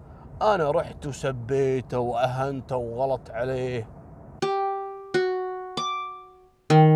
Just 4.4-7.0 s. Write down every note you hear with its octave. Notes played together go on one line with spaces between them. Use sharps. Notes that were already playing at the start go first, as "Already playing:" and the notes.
G4
F#4
D6
D#3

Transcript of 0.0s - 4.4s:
أنا رحت وسبيته وأهنته وغلط عليه.